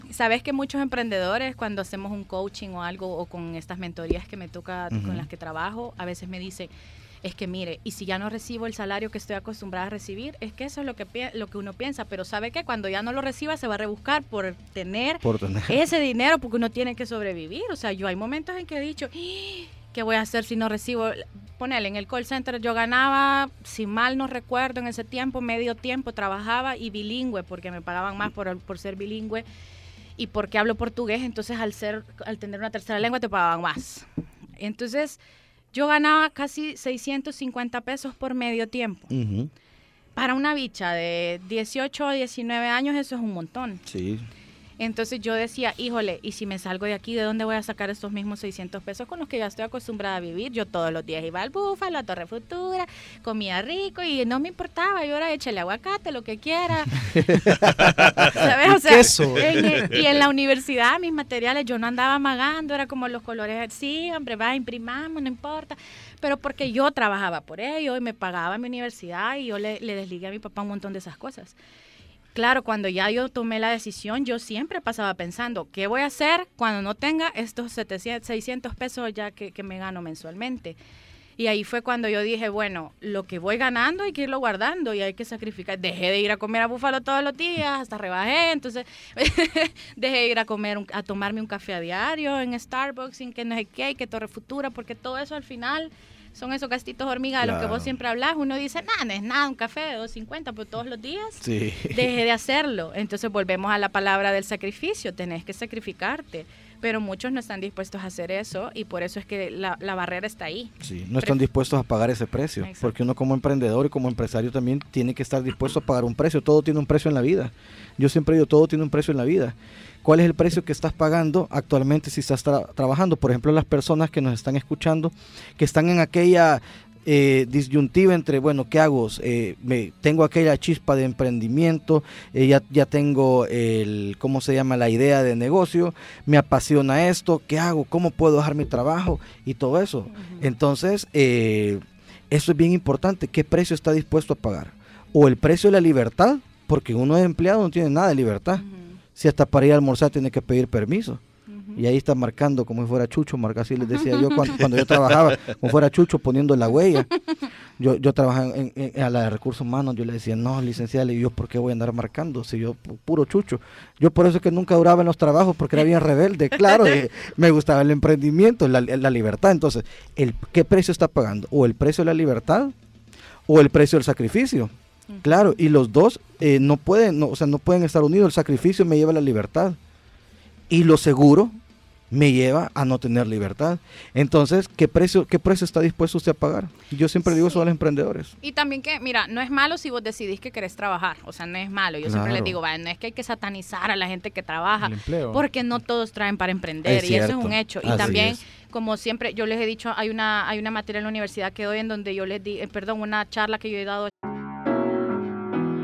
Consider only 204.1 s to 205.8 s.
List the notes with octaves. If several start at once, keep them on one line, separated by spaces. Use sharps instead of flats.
C#2
B2 A#3 C#4 E4
G#2
E3 B3